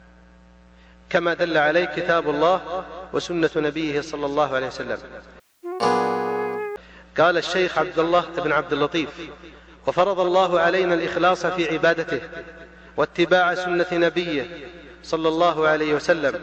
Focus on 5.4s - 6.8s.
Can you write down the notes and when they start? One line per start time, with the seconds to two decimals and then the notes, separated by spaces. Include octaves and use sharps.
5.63 F4
5.72 F#4
5.80 A#2 F#3 B3 D4 G#4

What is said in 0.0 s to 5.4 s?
كما دل عليه كتاب الله وسنة نبيه صلى الله عليه وسلم.